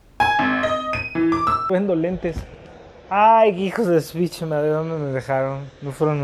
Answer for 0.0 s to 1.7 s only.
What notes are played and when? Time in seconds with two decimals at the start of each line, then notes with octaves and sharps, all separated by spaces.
0.20 G#5
0.39 G#1
0.63 D#5
0.93 D#7
1.15 E3
1.32 D6
1.47 E6